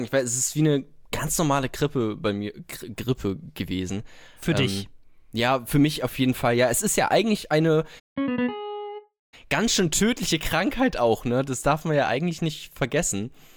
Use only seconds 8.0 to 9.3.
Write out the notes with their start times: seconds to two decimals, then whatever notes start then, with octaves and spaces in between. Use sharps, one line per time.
8.18 C#4
8.28 B3
8.38 B3
8.49 G#4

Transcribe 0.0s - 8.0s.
Ich weiß, es ist wie eine ganz normale Grippe bei mir. Gri Grippe gewesen. Für Ähm, dich. Ja, für mich auf jeden Fall. Ja, es ist ja eigentlich eine